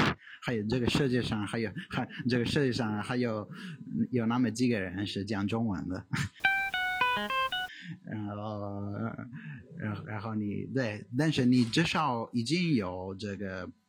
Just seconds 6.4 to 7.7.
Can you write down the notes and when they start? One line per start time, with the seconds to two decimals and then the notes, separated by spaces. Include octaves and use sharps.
6.45 G5
6.74 F#5
7.01 B4
7.17 G#3
7.30 C5
7.52 F#5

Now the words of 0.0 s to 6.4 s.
还有这个世界上还有还这个世界上还有有那么几个人是讲中文的，